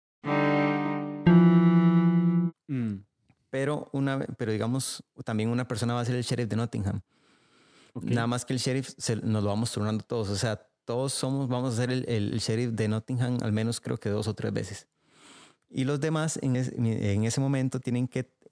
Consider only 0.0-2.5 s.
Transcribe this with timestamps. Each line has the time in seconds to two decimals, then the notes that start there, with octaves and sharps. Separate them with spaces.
0.24 D3 G3 D#4
1.27 E3 F3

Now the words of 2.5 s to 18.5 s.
Mm. pero, una, pero digamos, también una persona va a ser el Sheriff de Nottingham. Nada más que el sheriff se- nos lo vamos turnando todos. O sea, todos somos, vamos a ser el, el- el sheriff de Nottingham al menos creo que dos o tres veces. Y los demás en, es- en ese momento tienen que